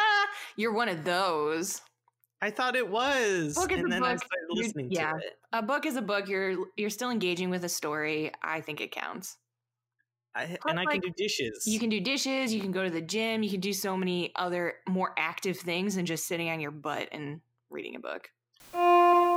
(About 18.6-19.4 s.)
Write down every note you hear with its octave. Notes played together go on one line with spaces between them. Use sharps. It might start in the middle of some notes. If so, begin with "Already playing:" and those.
F4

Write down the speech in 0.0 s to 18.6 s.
You're one of those. I thought it was. Book is and a then I book. started listening yeah. to it. A book is a book. You're you're still engaging with a story. I think it counts. I, and I like, can do dishes. You can do dishes, you can go to the gym, you can do so many other more active things than just sitting on your butt and reading a book.